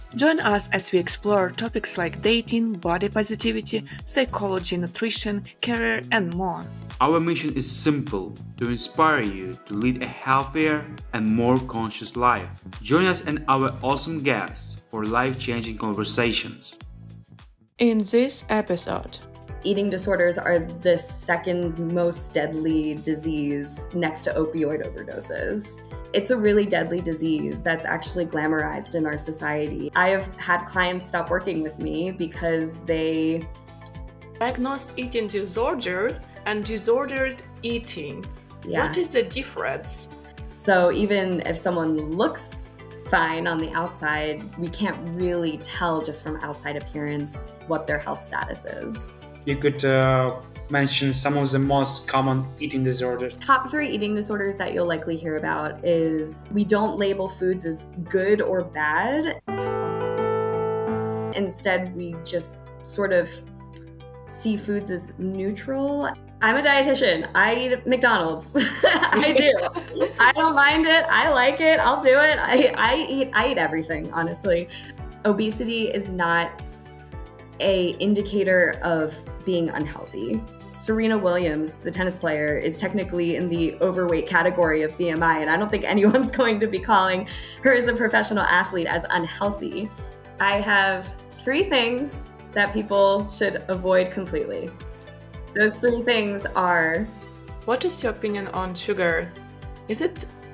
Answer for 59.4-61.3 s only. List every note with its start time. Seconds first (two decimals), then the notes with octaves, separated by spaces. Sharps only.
59.47 A2 G4
59.58 B4
59.66 A4
59.83 E3
60.01 B4
60.18 A2 A4
60.52 E3 A4
60.87 A2